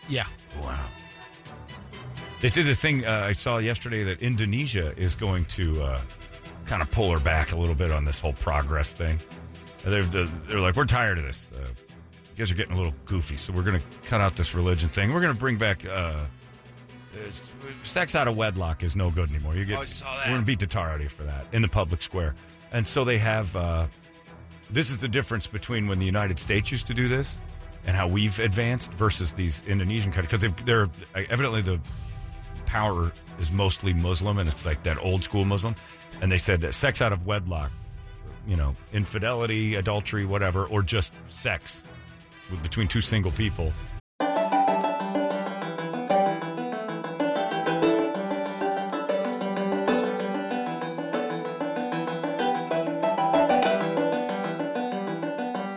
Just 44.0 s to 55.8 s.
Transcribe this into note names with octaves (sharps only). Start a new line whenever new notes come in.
D4 D5 G5
G3 E5 A5
D4 G5 B5
G3 E5 A5
D4 E5 A5
G3
D4
G3
G3
E3
E3
B3
G3 D5 G5
E3
E3
B3
A3
E3
E3
D4
A3 G4
E3 G4
E3 G4 B4
D4 E4 A4
D4
G3
D4
G3
D4 G4
G3 G4
D4 E4 A4
G3 A4 D5
B3
G3
G3
D4
B3 A4 D5
G3
G3
D4
B3
E3
E3
D4
B3 A4 D5
E3
E3
D4
B3
E3
E3
D4
B3 G4 B4
E3
E3 B4 E5
D4
G3 E5 A5
E3 G5 B5
D4 E5 A5
B3 D5 G5
G3 B4 E5
E3
D4
B3
G3
E3
D4
B3
G3
E3
D4
B3
G3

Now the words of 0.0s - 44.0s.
Yeah. Wow. They did this thing uh, I saw yesterday that Indonesia is going to uh, kind of pull her back a little bit on this whole progress thing. They're, they're, like, we're tired of this. Uh, you guys are getting a little goofy, so we're going to cut out this religion thing. We're going to bring back uh, sex out of wedlock is no good anymore. You get, Oh, I saw that. We're going to beat the tar out of you for that in the public square. And so they have. Uh, this is the difference between when the United States used to do this and how we've advanced versus these Indonesian countries because they're evidently the power is mostly Muslim and it's like that old school Muslim. And they said sex out of wedlock, you know, infidelity, adultery, whatever, or just sex between two single people